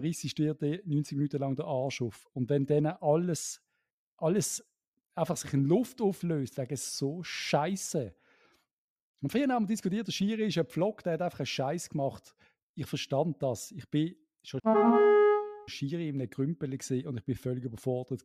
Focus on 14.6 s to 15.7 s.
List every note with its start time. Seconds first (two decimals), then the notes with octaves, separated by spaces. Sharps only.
14.66 A3
14.74 G#4
14.83 A#3
14.92 G#4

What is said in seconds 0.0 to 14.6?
riss dir 90 Minuten lang der Arsch auf. Und wenn dann alles, alles einfach sich in Luft auflöst, wegen so Scheiße. Und vorhin haben diskutiert, der Schiri ist ein Pflock, der hat einfach einen Scheiß gemacht. Ich verstand das. Ich bin schon